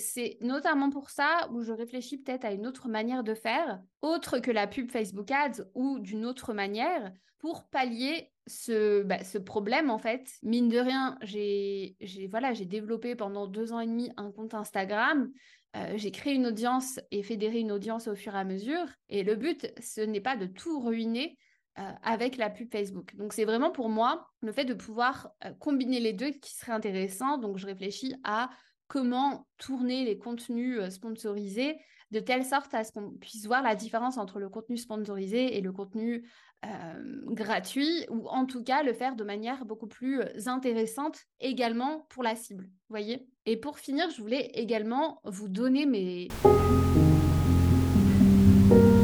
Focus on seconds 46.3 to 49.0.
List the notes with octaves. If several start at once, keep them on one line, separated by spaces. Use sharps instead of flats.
F1 G#4
F1
D#3
D#3
F2
F1
G2
G2
G#1
A#3 A#4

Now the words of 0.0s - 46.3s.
c'est notamment pour ça où je réfléchis peut-être à une autre manière de faire, autre que la pub Facebook Ads ou d'une autre manière, pour pallier ce, bah, ce problème en fait. Mine de rien, j'ai voilà, j'ai développé pendant deux ans et demi un compte Instagram. Euh, j'ai créé une audience et fédéré une audience au fur et à mesure. Et le but, ce n'est pas de tout ruiner, euh, avec la pub Facebook. Donc c'est vraiment pour moi le fait de pouvoir euh, combiner les deux qui serait intéressant. Donc je réfléchis à comment tourner les contenus euh, sponsorisés de telle sorte à ce qu'on puisse voir la différence entre le contenu sponsorisé et le contenu euh, gratuit, ou en tout cas le faire de manière beaucoup plus euh, intéressante également pour la cible. Voyez? Et pour finir, je voulais également vous donner mes,